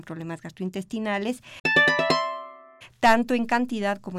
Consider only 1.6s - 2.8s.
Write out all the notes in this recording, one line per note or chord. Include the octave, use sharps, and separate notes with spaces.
A5
D5
B5
E5
C6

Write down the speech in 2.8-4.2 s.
tanto en cantidad como